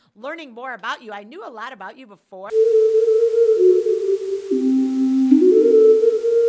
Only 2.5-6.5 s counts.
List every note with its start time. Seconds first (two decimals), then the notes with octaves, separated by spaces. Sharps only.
2.51 A4
2.63 A#4
2.72 A4
2.92 A4
2.99 A#4
3.05 A4
3.18 A#4
3.31 A#4
3.45 A4
3.58 F#4
3.72 A4
3.84 A4
3.92 G4
4.11 G4
4.31 G4
4.52 C4
5.31 D#4
5.41 F#4
5.51 A4
5.61 A#4
5.71 A4
6.00 A#4
6.10 A4
6.20 A#4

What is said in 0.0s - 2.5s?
learning more about you. I knew a lot about you before,